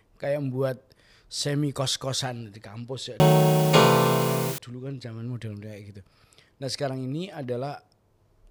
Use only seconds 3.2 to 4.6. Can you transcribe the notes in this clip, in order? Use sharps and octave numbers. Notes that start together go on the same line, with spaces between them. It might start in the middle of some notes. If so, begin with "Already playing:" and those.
Already playing: D#3 F#3 A3
C3 E3 A3 D4 F4